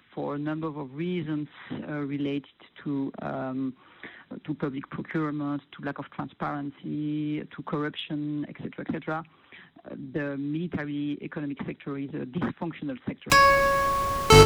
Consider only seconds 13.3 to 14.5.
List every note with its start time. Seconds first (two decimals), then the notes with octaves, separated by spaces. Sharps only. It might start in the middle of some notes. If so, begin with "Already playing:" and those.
13.32 C#5
14.30 G1 A4